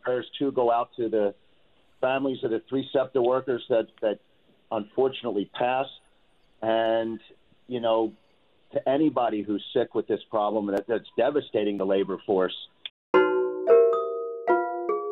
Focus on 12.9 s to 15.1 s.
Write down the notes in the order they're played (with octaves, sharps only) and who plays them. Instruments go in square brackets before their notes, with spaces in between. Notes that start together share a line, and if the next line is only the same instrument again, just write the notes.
[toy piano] D#4 F#4 B4 C#5 A5 C6
G4 A#4 C5 E5
D#6
F4 B4 F5
G#4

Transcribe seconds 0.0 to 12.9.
prayers too go out to the families of the three SEPTA workers that that unfortunately passed, and you know to anybody who's sick with this problem that, that's devastating the labor force,